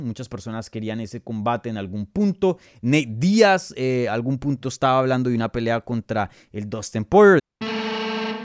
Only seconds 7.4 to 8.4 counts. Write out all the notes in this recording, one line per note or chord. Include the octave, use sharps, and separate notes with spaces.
A3 A#3